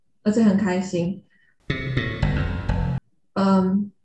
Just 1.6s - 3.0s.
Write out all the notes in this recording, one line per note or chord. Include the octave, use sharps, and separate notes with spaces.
C3
A2
G1
F2
F1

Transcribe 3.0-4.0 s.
嗯。